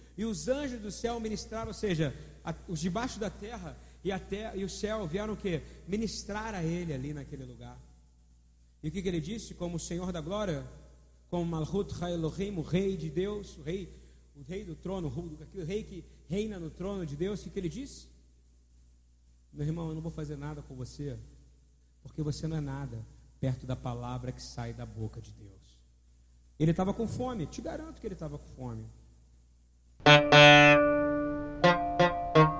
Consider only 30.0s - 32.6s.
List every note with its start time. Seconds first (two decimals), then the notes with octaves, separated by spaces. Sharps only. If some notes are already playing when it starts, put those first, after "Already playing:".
30.06 D3
30.32 D3
31.64 F3
31.99 F3
32.35 D#3